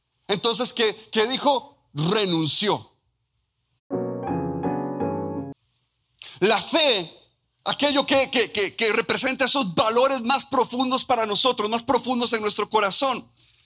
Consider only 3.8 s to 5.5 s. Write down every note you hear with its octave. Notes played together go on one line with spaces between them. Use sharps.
B2 F#3 A#3 C#4
G5
F2 C#3 E3 G#5
C#3 F#3 B3 D4 G#5
G2 E3 A3 C#4 G#5
C#3